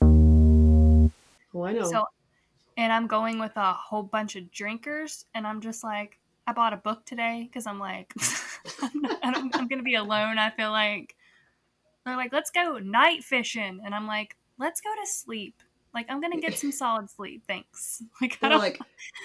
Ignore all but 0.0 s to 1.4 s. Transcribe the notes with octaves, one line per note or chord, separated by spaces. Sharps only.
D#2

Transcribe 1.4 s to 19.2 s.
oh, I know. So and I'm going with a whole bunch of drinkers and I'm just like I bought a book today because I'm like I'm, not, I don't, I'm gonna be alone. I feel like they're like let's go night fishing and I'm like let's go to sleep. Like I'm gonna get some solid sleep, thanks. Like I don't like,